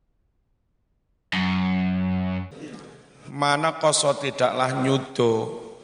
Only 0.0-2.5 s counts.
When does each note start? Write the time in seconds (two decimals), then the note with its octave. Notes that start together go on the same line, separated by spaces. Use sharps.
1.33 F#2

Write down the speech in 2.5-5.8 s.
mana koso tidaklah nyudo